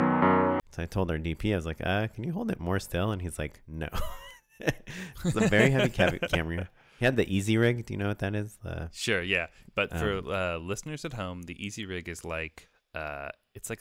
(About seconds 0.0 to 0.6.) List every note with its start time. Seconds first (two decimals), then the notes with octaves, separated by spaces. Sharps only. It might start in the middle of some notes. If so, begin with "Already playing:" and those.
Already playing: F#2 D#3 F#3 B3
0.22 F#2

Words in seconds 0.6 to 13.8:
So i told our dp i was like uh can you hold it more still? And he's like no it's a very heavy ca- camera he had the easy rig do you know what that is uh, Sure, yeah. But for Um, uh, listeners at home, the Easy Rig is like uh, it's like